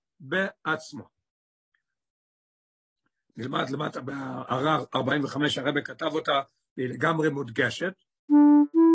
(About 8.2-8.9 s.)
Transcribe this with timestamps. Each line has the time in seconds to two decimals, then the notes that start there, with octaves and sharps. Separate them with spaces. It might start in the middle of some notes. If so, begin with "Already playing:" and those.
8.30 D4
8.75 E4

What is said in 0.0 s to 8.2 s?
בעצמו. נלמד למטה בערר 45, הרב כתב אותה, והיא לגמרי מודגשת,